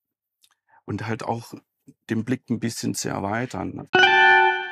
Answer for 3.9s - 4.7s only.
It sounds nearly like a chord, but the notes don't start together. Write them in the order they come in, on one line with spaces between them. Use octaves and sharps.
F#4 F#5 G5 A5